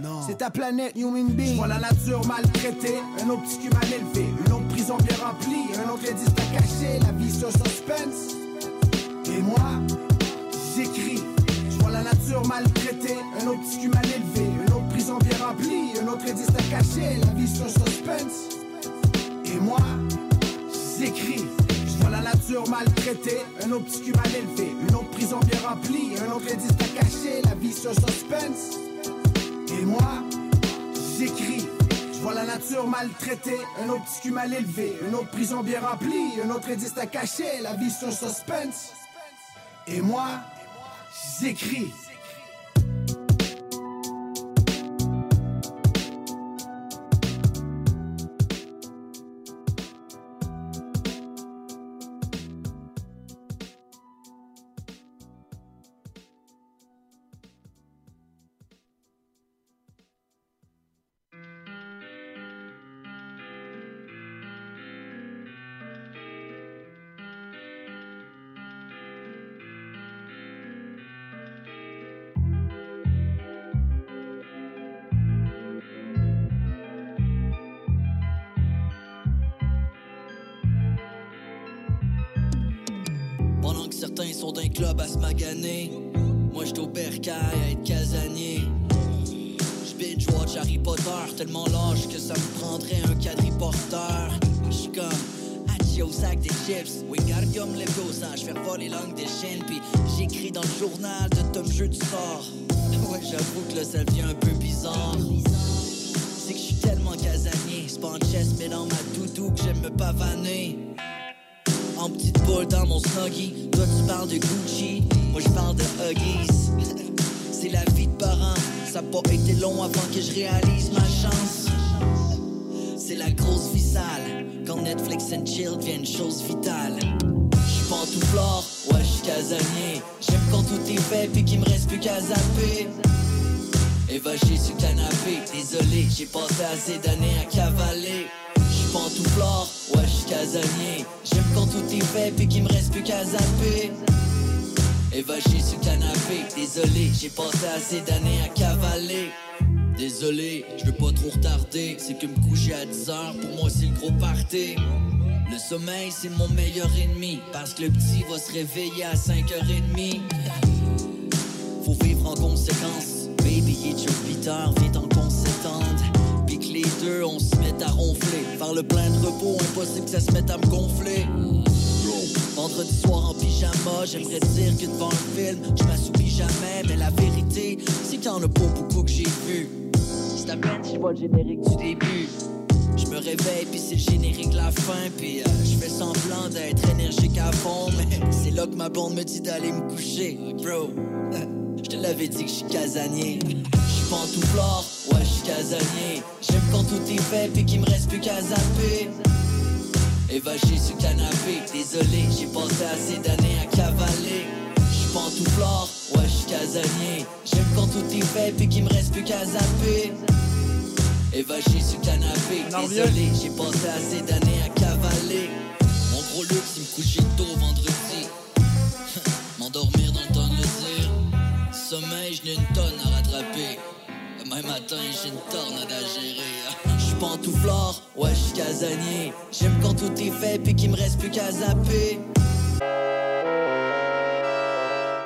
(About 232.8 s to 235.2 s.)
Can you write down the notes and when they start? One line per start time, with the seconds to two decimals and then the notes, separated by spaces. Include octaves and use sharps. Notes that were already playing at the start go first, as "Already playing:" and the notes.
Already playing: C#3 E4 G#4 E5 G5
233.42 E3 C4 E4 A#4
233.67 C3
233.91 C#3
234.41 E4 G4 A#4 E5
234.78 C3
234.89 C#3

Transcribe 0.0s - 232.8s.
C'est ta planète, human being. Je vois la nature maltraitée, un autre petit cul mal élevé, une autre prison bien remplie, un autre indice à cacher, la vie sur suspense. Et moi, j'écris. La nature maltraitée, un autre petit cul mal élevé, une autre prison bien remplie, un autre indice à cacher, la vie sur suspense. Et moi, j'écris. Je vois la nature maltraitée, un autre petit cul mal élevé, une autre prison bien remplie, un autre indice à cacher, la vie sur suspense. Et moi, j'écris. Je vois la nature maltraitée, un autre petit cul mal élevé, une autre prison bien remplie, un autre indice à cacher, la vie sur suspense. Et moi, j'écris. D'un club à se maganer, moi j'suis au bercail à être casanier. J'binge watch Harry Potter, tellement lâche que ça me prendrait un quadriporteur. J'suis comme Hachi au sac des chips, Wingardium Leviosa, j'fais voler langue des chiens, pis j'écris dans le journal de Tom Jeu du sort. Ouais, j'avoue que là ça devient un peu bizarre. C'est que j'suis tellement casanier, c'est pas en chest mais dans ma doudou que j'aime me pavaner. En petite boule dans mon snuggie Toi tu parles de Gucci Moi je parle de Huggies. C'est la vie de parents Ça a pas été long avant que je réalise ma chance. C'est la grosse vie sale Quand Netflix and chill devient une chose vitale. J'suis pantouflard, ouais j'suis casanier. J'aime quand tout est fait puis qu'il me reste plus qu'à zapper. Évaché sur le canapé. Désolé, j'ai passé assez d'années à cavaler. J'suis pantouflard, ouais j'suis casanier. J'aime quand tout est fait puis qu'il me reste plus qu'à zapper. Évaché sur le canapé. Désolé, j'ai passé assez d'années à cavaler. Désolé, je veux pas trop retarder. C'est que me coucher à 10h, pour moi c'est le gros party. Le sommeil c'est mon meilleur ennemi. Parce que le petit va se réveiller à 5h30 Faut vivre en conséquence. Baby, est Joe Peter, viens en que les deux, on se met à ronfler Faire le plein de repos, impossible que ça se mette à me gonfler Vendredi soir en pyjama, j'aimerais dire que devant le film, je m'assoupis jamais, mais la vérité, c'est qu'il y en a pas beaucoup que j'ai vu. C'est à peine si je vois le générique du début. Je me réveille puis c'est le générique de la fin puis euh, je fais semblant d'être énergique à fond mais c'est là que ma blonde me dit d'aller me coucher bro je te l'avais dit que je suis casanier pantouflard ouais je suis casanier j'aime quand tout est fait puis qu'il me reste plus qu'à zapper Évaché sur canapé, désolé, j'ai passé assez d'années à cavaler. J'suis pantouflard, ouais j'suis casanier. J'aime quand tout est fait puis qu'il me reste plus qu'à zapper. Évaché sur canapé, désolé, j'ai passé assez d'années à cavaler. Mon gros luxe, il me couchait tôt vendredi. M'endormir dans le temps de le dire. Sommeil, une à rattraper. Demain matin, j'ai une tornade à gérer. J'suis pantouflard, ouais, j'suis casanier. J'aime quand tout est fait puis qu'il me reste plus qu'à zapper.